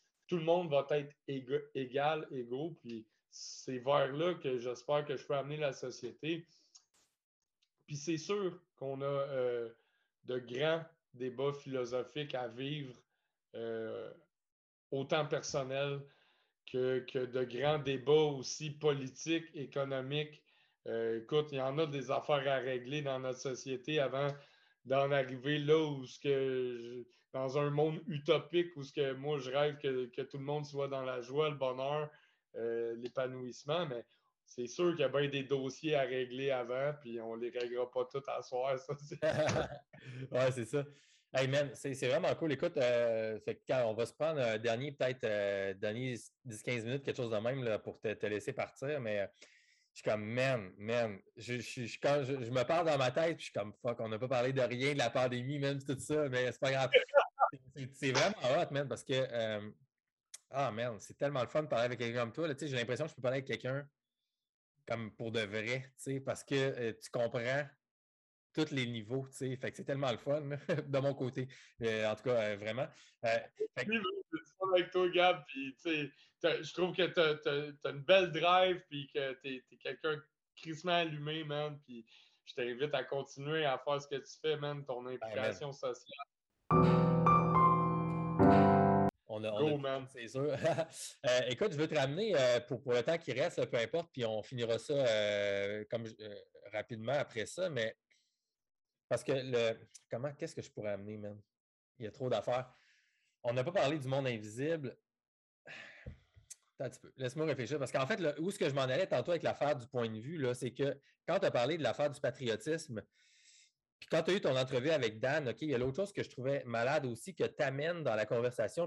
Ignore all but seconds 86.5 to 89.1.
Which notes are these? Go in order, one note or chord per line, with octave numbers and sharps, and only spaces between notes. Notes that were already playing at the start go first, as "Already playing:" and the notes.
E2 B2 F#3 C4 D6
D6
C6
G2 D3 G3 C4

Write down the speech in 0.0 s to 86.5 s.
tout le monde va être égal, égaux. Puis c'est vers là que j'espère que je peux amener la société. Puis c'est sûr qu'on a euh, de grands débats philosophiques à vivre euh, autant personnel que, de grands débats aussi politiques, économiques. Euh, écoute, il y en a des affaires à régler dans notre société avant d'en arriver là où ce que dans un monde utopique où ce que moi je rêve que, tout le monde soit dans la joie, le bonheur, euh, l'épanouissement, mais c'est sûr qu'il y a bien des dossiers à régler avant, puis on ne les réglera pas tous à soir. Ça, ouais, c'est ça. Hey man, c'est vraiment cool. Écoute, euh, quand on va se prendre un dernier, peut-être euh, dernier 10-15 minutes, quelque chose de même là, pour te, laisser partir, mais je suis comme, man, man, je, je, quand je, me parle dans ma tête, puis je suis comme, fuck, on n'a pas parlé de rien, de la pandémie, même tout ça, mais c'est pas grave. c'est vraiment hot, man, parce que, euh, ah, man, c'est tellement le fun de parler avec quelqu'un comme toi. J'ai l'impression que je peux parler avec quelqu'un comme pour de vrai, parce que euh, tu comprends tous les niveaux, tu sais. Fait que c'est tellement le fun de mon côté. Euh, en tout cas, vraiment. Euh, fait que... avec toi, Gab, puis tu sais, je trouve que tu as, une belle drive, puis que tu es, quelqu'un crissement allumé, man, puis je t'invite à continuer à faire ce que tu fais, man, ton ben, implication sociale.